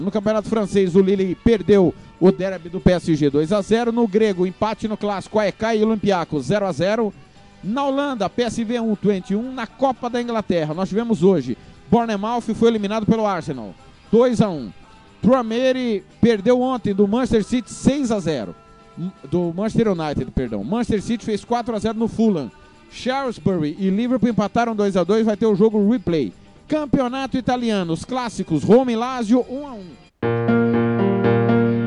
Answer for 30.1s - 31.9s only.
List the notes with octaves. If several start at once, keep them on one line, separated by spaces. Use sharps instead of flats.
A#2
A#3
A#2
G3
A#2
A#3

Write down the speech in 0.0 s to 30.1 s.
No Campeonato Francês, o Lille perdeu o derby do PSG 2 a 0 No grego, empate no clássico, AEK e Olympiacos 0 a 0 Na Holanda, PSV 1, 21. Na Copa da Inglaterra, nós tivemos hoje, Bournemouth foi eliminado pelo Arsenal. 2 a 1 Truameri perdeu ontem do Manchester City 6 a 0 Do Manchester United, perdão. Manchester City fez 4 a 0 no Fulham. Shrewsbury e Liverpool empataram 2 a 2 vai ter o jogo replay. Campeonato Italiano, os clássicos, Roma e Lazio 1 a 1